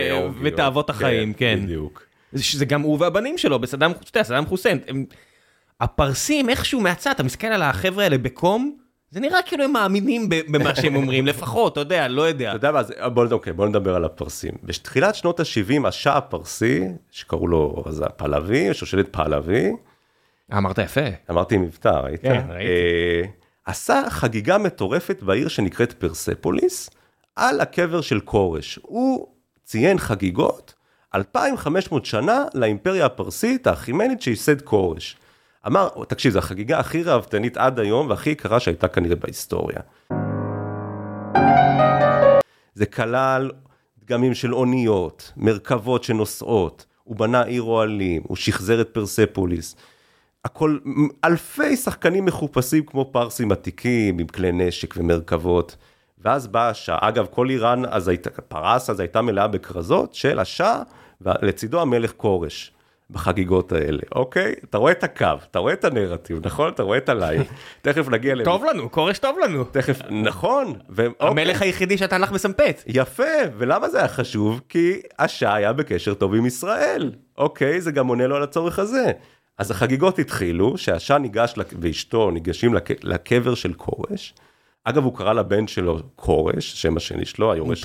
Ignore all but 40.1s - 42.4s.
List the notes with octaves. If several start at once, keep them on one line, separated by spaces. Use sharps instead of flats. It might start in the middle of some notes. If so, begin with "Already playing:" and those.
Already playing: G#2 D#3 F#3 B3 D4
D#2 C#3 F#3 G5
F5
F#5
D#5
D5
C#5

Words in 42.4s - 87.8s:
זה כלל דגמים של אוניות, מרכבות שנוסעות, הוא בנה עיר אוהלים, הוא שחזר את פרספוליס. הכל, אלפי שחקנים מחופשים כמו פרסים עתיקים, עם כלי נשק ומרכבות. ואז באה השעה, אגב, כל איראן אז הייתה, פרס אז הייתה מלאה בכרזות של השאה, ולצידו המלך כורש. בחגיגות האלה, אוקיי? אתה רואה את הקו, אתה רואה את הנרטיב, נכון? אתה רואה את הלייב, תכף נגיע ל... טוב לנו, כורש טוב לנו. תכף, נכון. ו... המלך אוקיי. היחידי שאתה הכי מסמפט. יפה, ולמה זה היה חשוב? כי השאה היה בקשר טוב עם ישראל, אוקיי? זה גם עונה לו על הצורך הזה. אז החגיגות התחילו, שהשאה ניגש ואשתו ניגשים לק... לקבר של כורש. אגב, הוא קרא לבן שלו כורש, שם השני שלו, היורש.